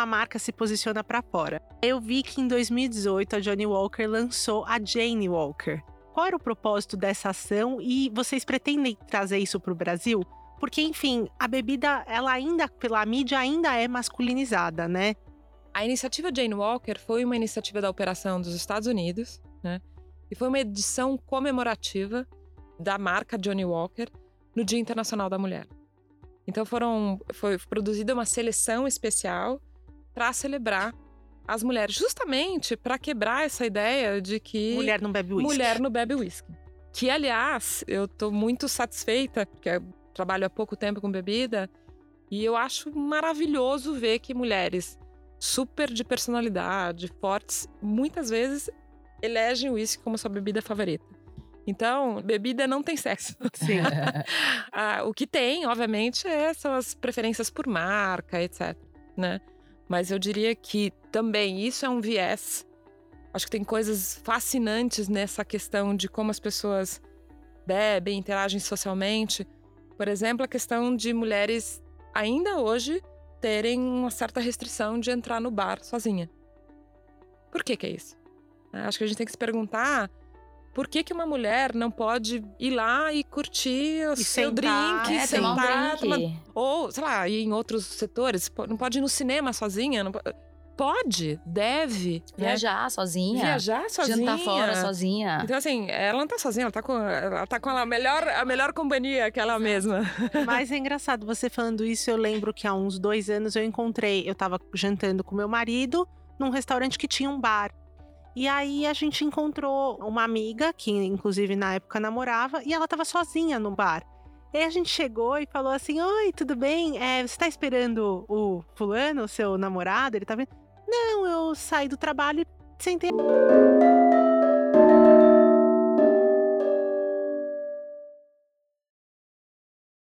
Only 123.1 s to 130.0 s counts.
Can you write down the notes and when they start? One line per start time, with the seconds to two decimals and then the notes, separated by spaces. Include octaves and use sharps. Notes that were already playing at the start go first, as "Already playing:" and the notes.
Already playing: A#3 D#4 F#4 A4
123.19 D5
123.29 C5
123.34 C#5
123.49 C4 F4 G#4 D#5
123.81 F5
124.12 E5
124.42 D5
124.74 A#3 D#4 F#4 D#5
124.89 E5
125.05 D#5
125.21 E5
125.98 B3 D4 G4 D#5
126.60 D5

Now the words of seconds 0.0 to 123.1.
a marca se posiciona para fora. Eu vi que em 2018 a Johnny Walker lançou a Jane Walker. Qual era o propósito dessa ação e vocês pretendem trazer isso para o Brasil? Porque, enfim, a bebida, ela ainda, pela mídia, ainda é masculinizada, né? A iniciativa Jane Walker foi uma iniciativa da operação dos Estados Unidos, né? E foi uma edição comemorativa da marca Johnny Walker no Dia Internacional da Mulher. Então foram, foi produzida uma seleção especial para celebrar as mulheres, justamente para quebrar essa ideia de que mulher não bebe uísque. Mulher não bebe uísque. Que aliás, eu estou muito satisfeita, porque eu trabalho há pouco tempo com bebida, E eu acho maravilhoso ver que mulheres super de personalidade, fortes, muitas vezes elegem o uísque como sua bebida favorita. Então, bebida não tem sexo. Sim. ah, o que tem, obviamente, é, são as preferências por marca, etc. Né? Mas eu diria que também isso é um viés. Acho que tem coisas fascinantes nessa questão de como as pessoas bebem, interagem socialmente. Por exemplo, a questão de mulheres ainda hoje terem uma certa restrição de entrar no bar sozinha. Por que, que é isso? Acho que a gente tem que se perguntar por que, que uma mulher não pode ir lá e curtir o E seu sentar. drink, É, tomar um sentar, drink. tomar- ou, sei lá, ir em outros setores? Não pode ir no cinema sozinha? Não po- Pode, deve. né? Viajar sozinha. Viajar sozinha. Jantar fora sozinha. Então, assim, ela não tá sozinha, ela tá com, ela tá com a, melhor, a melhor companhia que ela mesma. Mas é engraçado, você falando isso, eu lembro que há uns dois anos eu encontrei, eu tava jantando com meu marido num restaurante que tinha um bar. E aí a gente encontrou uma amiga, que inclusive na época namorava, e ela tava sozinha no bar. E aí a gente chegou e falou assim: Oi, tudo bem? É, você tá esperando o fulano, o seu namorado? Ele tá vindo? Não, eu saí do trabalho e sentei